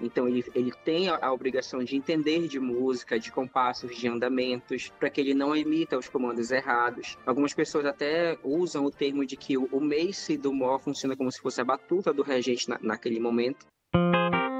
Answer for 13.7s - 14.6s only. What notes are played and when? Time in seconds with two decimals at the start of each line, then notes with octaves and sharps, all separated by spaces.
13.94 F3
14.13 G#4 C5
14.33 C4 G4 A#4